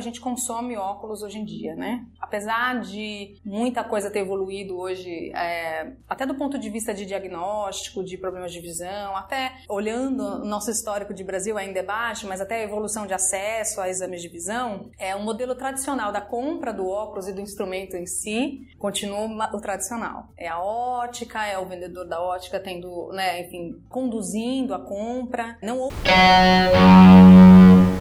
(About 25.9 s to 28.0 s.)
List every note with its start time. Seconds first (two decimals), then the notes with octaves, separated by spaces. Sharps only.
26.07 C#5 F#5
26.74 F#2